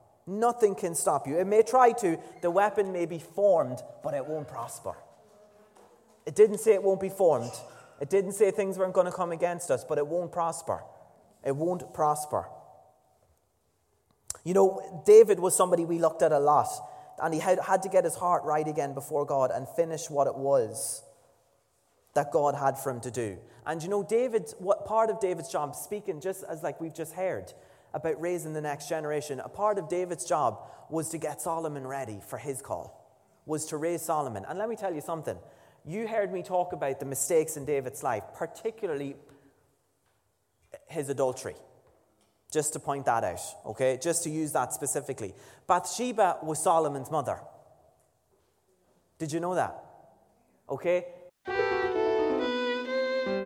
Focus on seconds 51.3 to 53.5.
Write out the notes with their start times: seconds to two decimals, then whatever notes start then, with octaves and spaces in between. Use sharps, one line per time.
51.47 F#4 G4
51.54 B4
51.59 A4
51.71 F#4
51.83 F#4
51.95 E4 A4
52.06 E4
52.19 D#4
52.30 C4
52.41 B3 B4
52.88 C5
53.26 G3